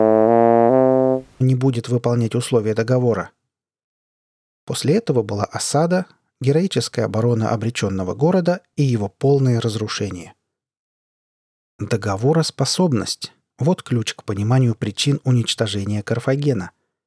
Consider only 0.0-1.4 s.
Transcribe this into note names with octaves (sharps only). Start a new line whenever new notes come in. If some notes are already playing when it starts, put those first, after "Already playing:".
Already playing: A2
A#2
C3